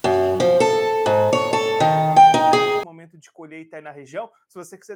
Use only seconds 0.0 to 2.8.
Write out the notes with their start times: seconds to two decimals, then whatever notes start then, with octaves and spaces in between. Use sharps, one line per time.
0.04 F#2
0.40 F3
0.60 A4
1.06 G#2
1.33 C#5
1.53 A4
1.80 D#3
2.16 G5
2.34 D#4
2.53 G#4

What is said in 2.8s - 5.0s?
momento de colheita aí na região. Se você quiser